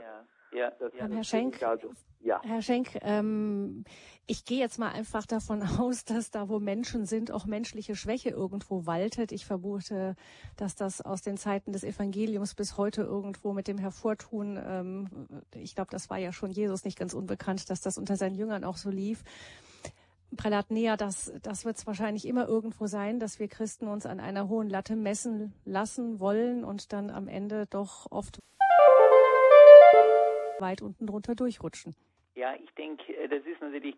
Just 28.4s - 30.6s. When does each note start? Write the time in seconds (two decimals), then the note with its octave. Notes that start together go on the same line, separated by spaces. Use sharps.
28.60 G5
28.70 F5
28.79 D5
28.88 C5
28.99 A4
29.12 C5
29.23 C5
29.34 C5
29.51 D5
29.66 D5
29.81 F5
29.93 A4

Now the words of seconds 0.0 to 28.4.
Ja. Ja, das, ja. Herr Schenk, also, ja. Herr Schenk, ähm, ich gehe jetzt mal einfach davon aus, dass da, wo Menschen sind, auch menschliche Schwäche irgendwo waltet. Ich vermute, dass das aus den Zeiten des Evangeliums bis heute irgendwo mit dem Hervortun, ähm, ich glaube, das war ja schon Jesus nicht ganz unbekannt, dass das unter seinen Jüngern auch so lief. Prälat näher, das, das wird es wahrscheinlich immer irgendwo sein, dass wir Christen uns an einer hohen Latte messen lassen wollen und dann am Ende doch oft